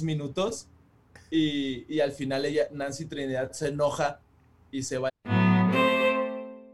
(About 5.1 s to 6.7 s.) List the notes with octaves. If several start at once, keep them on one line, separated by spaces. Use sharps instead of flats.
A2 F#3 B3
A3 C4 G4 C5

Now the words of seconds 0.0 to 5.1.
minutos. Y, y al final ella, Nancy Trinidad, se enoja y se va